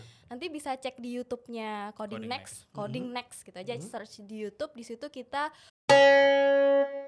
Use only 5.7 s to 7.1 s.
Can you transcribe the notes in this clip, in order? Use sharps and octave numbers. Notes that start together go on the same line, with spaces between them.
C#4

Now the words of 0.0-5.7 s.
nanti bisa cek di YouTube-nya coding, coding next, next. coding hmm. next gitu aja. Hmm search di YouTube di situ kita